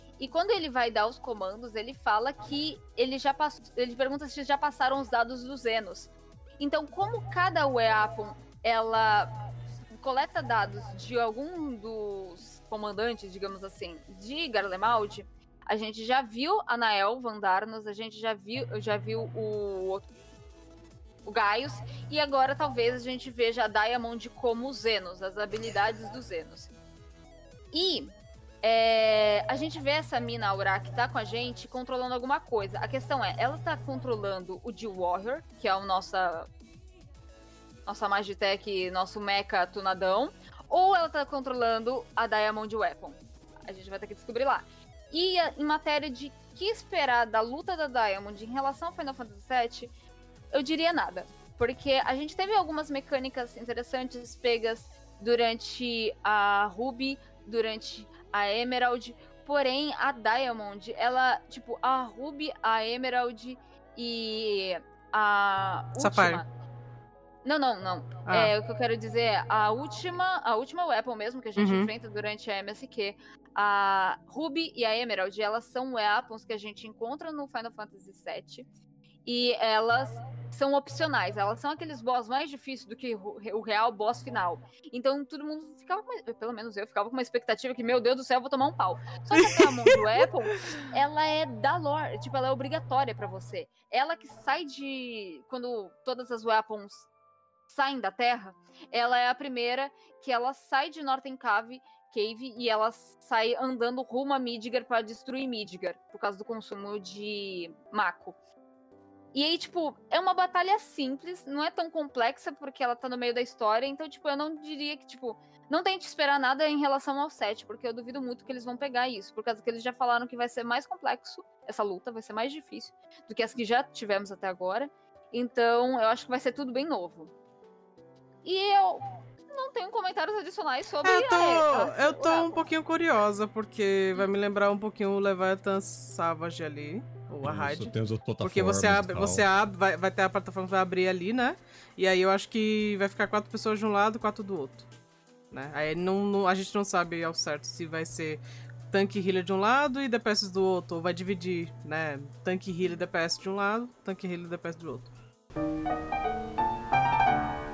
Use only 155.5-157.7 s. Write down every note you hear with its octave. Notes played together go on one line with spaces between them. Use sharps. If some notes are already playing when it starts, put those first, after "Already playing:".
D#3 D5
F#5
D#2 D#5
G5
A3 F#5
A#2 A5
C3 G5
A#5
A5
G5
D2 F#5